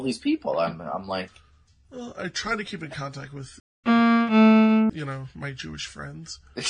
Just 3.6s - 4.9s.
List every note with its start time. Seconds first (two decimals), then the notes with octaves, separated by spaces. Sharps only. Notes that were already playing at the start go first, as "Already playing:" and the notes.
3.85 A#3
4.31 A3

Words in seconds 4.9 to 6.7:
you know my Jewish friends.